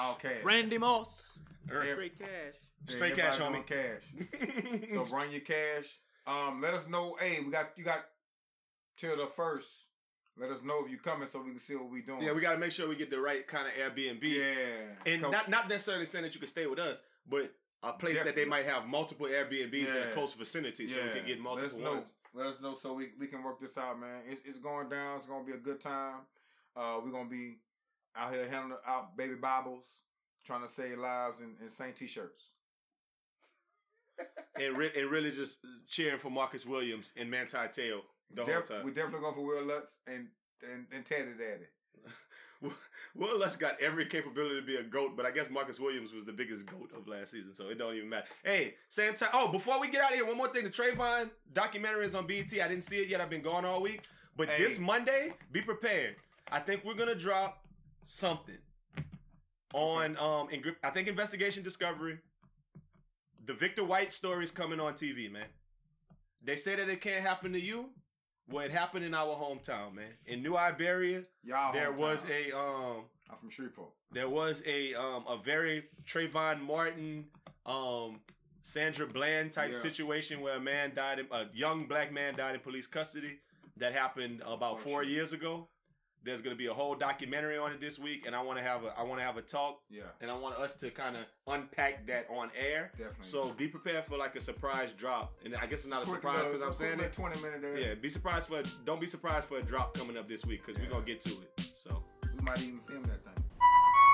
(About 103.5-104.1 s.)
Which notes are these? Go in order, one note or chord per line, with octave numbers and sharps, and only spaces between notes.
B5
B5
B5
C#6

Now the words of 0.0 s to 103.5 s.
Okay. Randy Moss. Yeah. Straight cash. Yeah, Straight cash, everybody homie. cash. So run your cash. Um, let us know. Hey, we got you got till the first. Let us know if you're coming so we can see what we doing. yeah, we got to make sure we get the right kind of Airbnb. yeah. and Come- not not necessarily saying that you can stay with us, but a place that they might have multiple Airbnbs in a close vicinity, so we can get multiple Let us multiple know. Let us know so we, we can work this out, man. It's, it's going down. It's gonna be a good time. Uh, we're gonna be out here handing out baby Bibles, trying to save lives in, in Saint t-shirts. and, re- and really just cheering for Marcus Williams and Manti Te'o the whole time. we definitely going for Will Lutz and and, and Teddy Daddy. Will Lutz got every capability to be a goat, but I guess Marcus Williams was the biggest goat of last season, so it don't even matter. Hey, same time. Oh, before we get out of here, one more thing: the Trayvon documentary is on BET. I didn't see it yet. I've been gone all week, but Hey. this Monday, be prepared. I think we're gonna drop something on um. In, I think Investigation Discovery. The Victor White story is coming on TV, man. They say that it can't happen to you. Well, it happened in our hometown, man. In New Iberia, Y'all there hometown. was a um I'm from Shreveport. there was a um a very Trayvon Martin um Sandra Bland type Yeah. situation where a man died in, a young black man died in police custody that happened about four years ago There's gonna be a whole documentary on it this week, and I want to have a I want to have a talk, Yeah, and I want us to kind of unpack that on air. definitely. So be prepared for like a surprise drop, and I guess it's not a Quick surprise because I'm saying little it. Twenty minute there. Yeah, be surprised for don't be surprised for a drop coming up this week because Yeah. we're gonna get to it. So We might even film that thing.